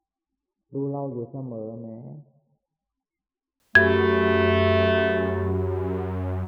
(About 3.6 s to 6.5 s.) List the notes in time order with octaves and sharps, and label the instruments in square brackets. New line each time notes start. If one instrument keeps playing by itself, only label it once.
[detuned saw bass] F#2 [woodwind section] A3 [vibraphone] F#4 G4 B5 [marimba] G#6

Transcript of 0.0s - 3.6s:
ดูเราอยู่เสมอแม้